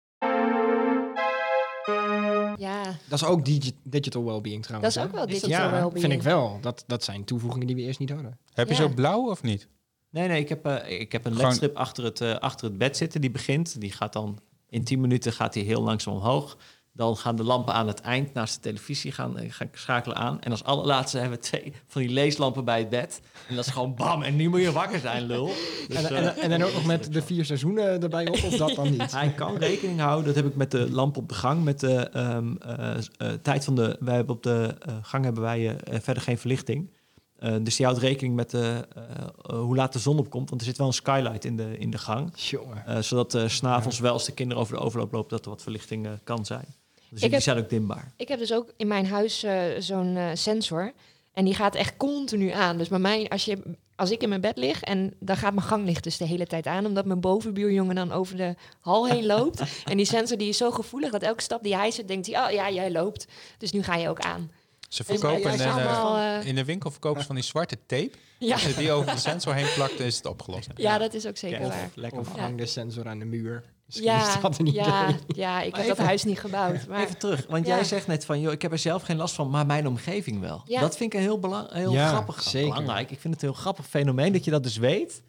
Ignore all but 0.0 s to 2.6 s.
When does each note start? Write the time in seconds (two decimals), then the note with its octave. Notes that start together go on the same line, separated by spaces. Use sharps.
0.21 A#3 C4 A4
1.16 C5 E5 G#5
1.84 G#3 D#5 D#6